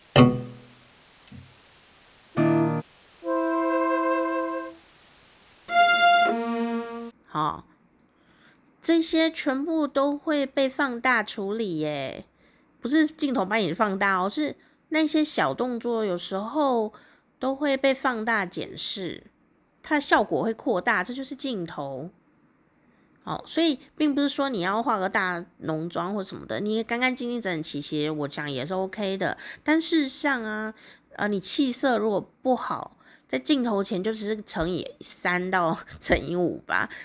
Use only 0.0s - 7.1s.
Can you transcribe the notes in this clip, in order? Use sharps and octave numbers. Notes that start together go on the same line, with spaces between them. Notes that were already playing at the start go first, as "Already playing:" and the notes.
C#2 B2
A#2 D#3 D4 E4
E4 C5
F5
A#3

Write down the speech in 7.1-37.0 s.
好，这些全部都会被放大处理耶，不是镜头把你放大哦，是那些小动作有时候都会被放大检视。它的效果会扩大，这就是镜头。好，所以并不是说你要化个大浓妆或什么的，你也干干净净、整整齐齐，我讲也是 OK 的。但事实上啊，啊，你气色如果不好，在镜头前就只是乘以三到 乘以五吧。